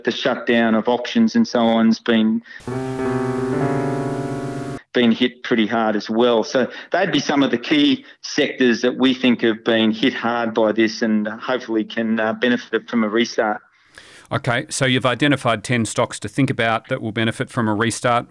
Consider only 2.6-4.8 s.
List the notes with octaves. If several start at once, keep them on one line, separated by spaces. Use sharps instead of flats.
B2
C3
C3
B2
C3
D3
C#3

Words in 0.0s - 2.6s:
the, shutdown of auctions and so on has been